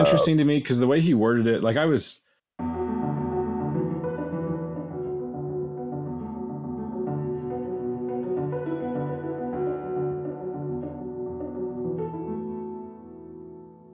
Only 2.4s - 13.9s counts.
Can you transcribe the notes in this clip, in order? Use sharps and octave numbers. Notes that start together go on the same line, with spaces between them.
E2
F#4
A3
D3
E2
F#4
A3
D3
E3
E3
B4
D4
E3
E3
B4
D4
D2
D2
B3
D3
D2
D2
B3
D3
E2
A3
F#3
D3
E2
A3
F#3
D3
B2
B2
B3
F#3
B2
B2
B3
F#3
D3
B4
E4
B3
D3
B4
E4
B3
D2
D4
F#3
D3
D2
D4
F#3
D3
E2
D4
F#3
B2
E2
D4
F#3
B2
E3
A4
E4
A3